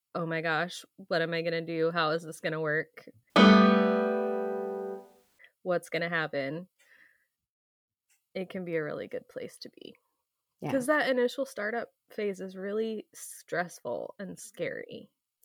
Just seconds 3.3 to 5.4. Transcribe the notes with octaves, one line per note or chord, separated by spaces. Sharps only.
G3 A3 B3